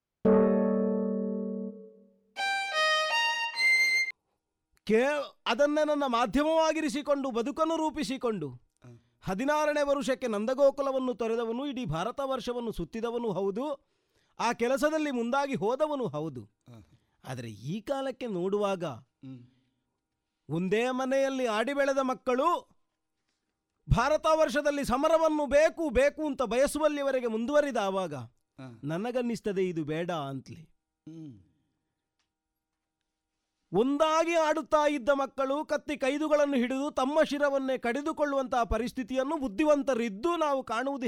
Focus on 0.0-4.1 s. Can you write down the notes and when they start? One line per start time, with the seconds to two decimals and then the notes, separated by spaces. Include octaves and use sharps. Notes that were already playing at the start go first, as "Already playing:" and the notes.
0.25 G3 A#3 A4 C#5 D#5
2.37 G5
2.74 D#5
3.12 A#5
3.56 C7